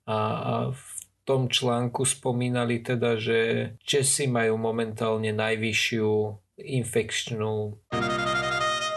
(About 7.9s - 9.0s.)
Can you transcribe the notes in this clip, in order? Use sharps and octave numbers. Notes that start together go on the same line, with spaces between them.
C2 A#2 A#3 D#5
F5
D#5
F5
D#5
F5
D#5
F5
D#5
D#5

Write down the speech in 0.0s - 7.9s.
A, a v tom článku spomínali teda, že Česi majú momentálne najvyššiu infekčnú